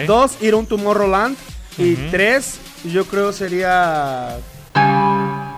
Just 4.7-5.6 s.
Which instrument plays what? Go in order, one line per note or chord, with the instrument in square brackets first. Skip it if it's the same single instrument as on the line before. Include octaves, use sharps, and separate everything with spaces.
[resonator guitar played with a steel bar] C#3 G3 G#5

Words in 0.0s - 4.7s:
Dos, ir a un Tomorrowland. Y Ujú. tres, yo creo sería